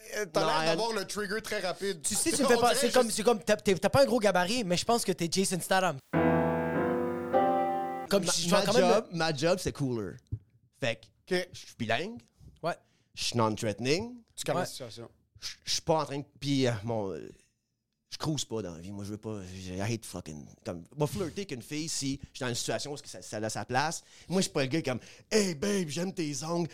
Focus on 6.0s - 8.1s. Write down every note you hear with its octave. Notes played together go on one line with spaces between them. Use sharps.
F2 E3 B3
G2 F3 B3
F3 C4 G4 D5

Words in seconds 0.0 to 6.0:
euh, t'as Non, l'air elle- d'avoir le trigger très rapide. Tu sais, tu me fais pas. C'est comme, c'est comme, t'as pas un gros gabarit, mais je pense que t'es Jason Statham.